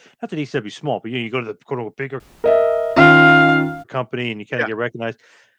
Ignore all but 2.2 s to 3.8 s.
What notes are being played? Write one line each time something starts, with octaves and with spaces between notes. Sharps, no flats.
A#4 D#5 E5
D#3 C#4 F4 F5